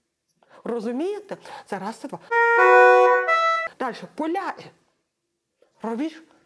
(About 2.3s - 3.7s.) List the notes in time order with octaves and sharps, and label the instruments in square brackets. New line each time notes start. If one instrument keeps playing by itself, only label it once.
[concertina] A#4
F#4 B4
E5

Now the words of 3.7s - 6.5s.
Далі. Поляки. Робіть,